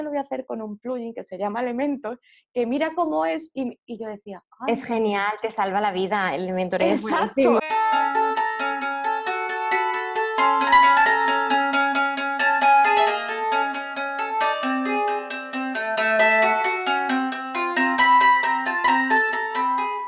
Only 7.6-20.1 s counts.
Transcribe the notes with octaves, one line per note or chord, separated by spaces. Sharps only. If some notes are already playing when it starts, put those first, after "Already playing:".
Already playing: D#4
A4
C#4
A4
A4 A#5
C#4
C#4
A4
F#4
A4
F#4 B5
A4
A4
C#4 C6
C#4
A#5
B5
C#4
A5
A4 A#5
C#4
C#4
C#4
C#4
C#4
C#4 A5
C#4 G#5
G#4 A5
E5
A#3 D#5
A4
C#4
C#4
C#4
A4
D#4 D5
C4
G#4
C4
C4
C4
A3
A3 E5
A4 E5
F#4
F#4
C#4
C4
C4
F4
C4 A#5
C4 B5
C4 B5
C4 A#5
F4 A5
B5
C4 A#5
A4 A5
A4 A#5
C4 B5
G#4